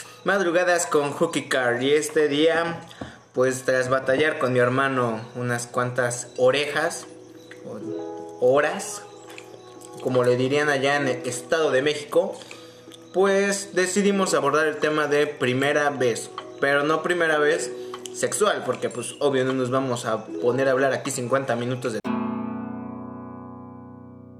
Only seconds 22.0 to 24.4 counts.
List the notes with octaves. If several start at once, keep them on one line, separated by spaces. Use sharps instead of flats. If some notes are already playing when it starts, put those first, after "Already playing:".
F#2 B2 A3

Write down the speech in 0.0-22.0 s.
Madrugadas con Hookie Car. Y este día, pues tras batallar con mi hermano unas cuantas orejas, o horas, como le dirían allá en el Estado de México, pues decidimos abordar el tema de primera vez, pero no primera vez sexual, porque pues obvio no nos vamos a poner a hablar aquí 50 minutos de